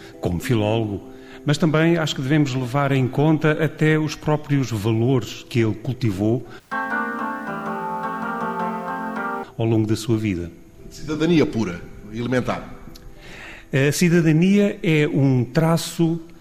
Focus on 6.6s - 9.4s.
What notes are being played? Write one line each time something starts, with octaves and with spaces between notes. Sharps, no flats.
A3 C4
A#3 D4
A3 C4
E3 G3
F3 A3
A3 C4
G3 A#3
F3 A3
F3 A3
A3 C4
G3 A#3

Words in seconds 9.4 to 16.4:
ao longo da sua vida. Cidadania pura, elementar. A cidadania é um traço